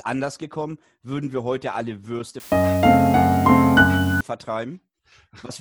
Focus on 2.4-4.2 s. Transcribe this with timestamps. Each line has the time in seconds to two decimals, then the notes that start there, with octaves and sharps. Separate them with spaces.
2.52 F#2 D#5
2.83 C#3 A3 C4 F5
3.14 F#2 F#5
3.45 C#3 A3 C4 C6
3.76 F#2 F#6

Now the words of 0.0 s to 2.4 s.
anders gekommen, würden wir heute alle Würste